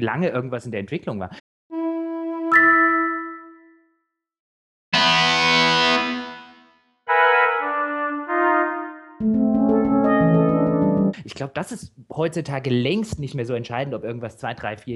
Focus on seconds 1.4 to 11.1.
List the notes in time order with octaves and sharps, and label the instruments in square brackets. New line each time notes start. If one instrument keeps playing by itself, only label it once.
[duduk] E4
[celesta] E6 A6 B6
[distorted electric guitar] B3 E4
[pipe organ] A#4 B4 E5 F#5 G#5 B5
D4
D#4 F4
[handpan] A3
C4
C#4
A4
C#4
D#5
E3
A4
D4
D4
G3
G3